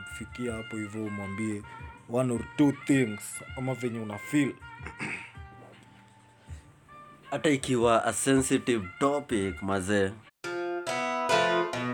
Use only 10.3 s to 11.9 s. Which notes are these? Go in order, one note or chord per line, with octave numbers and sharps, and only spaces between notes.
F3
B3 E4
F3 A3 F4 B4
B2